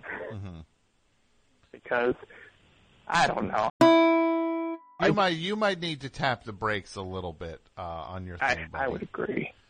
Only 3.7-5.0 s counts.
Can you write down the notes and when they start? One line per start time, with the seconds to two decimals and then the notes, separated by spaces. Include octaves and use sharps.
3.81 E4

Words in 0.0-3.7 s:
hmm because I don't know.